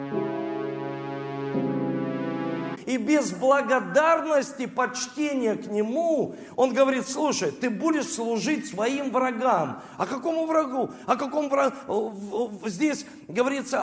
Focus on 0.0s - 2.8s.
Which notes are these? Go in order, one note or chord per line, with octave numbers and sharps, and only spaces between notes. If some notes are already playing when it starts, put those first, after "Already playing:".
Already playing: C#3
G#3 E4 G4
C#3
C#3 E3 G3 C4 E4 G#4
F3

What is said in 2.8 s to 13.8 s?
и без благодарности, почтения к Нему, Он говорит, слушай, ты будешь служить своим врагам. А какому врагу? А каком врагу? Здесь говорится,